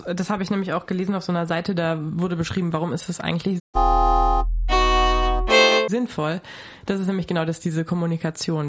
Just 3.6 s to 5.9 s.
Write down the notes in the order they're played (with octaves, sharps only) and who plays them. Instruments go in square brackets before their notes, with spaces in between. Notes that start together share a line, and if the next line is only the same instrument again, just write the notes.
[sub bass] E1 [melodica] C4 F4 G#4
[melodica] B3 D#4 [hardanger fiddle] F#4
[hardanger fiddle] A3 C5 [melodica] D#4 F4 G4